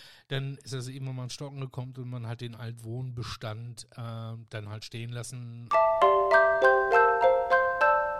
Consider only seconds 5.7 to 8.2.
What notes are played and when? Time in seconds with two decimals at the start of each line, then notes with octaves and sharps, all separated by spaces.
5.71 E5 A5 D6
6.02 G4 D5 F5 C6
6.31 E5 A#5 D6 G6
6.62 G4 C5 G5 C6 G6
6.91 A#4 F5 A5 E6 G6
7.21 C5 F5 A#5
7.50 C5 F5 C6 G6
7.81 D5 A5 E6 G6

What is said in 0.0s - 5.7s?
Dann ist das immer mal ins Stocken gekommen und man hat den Altwohnbestand äh, dann halt stehen lassen.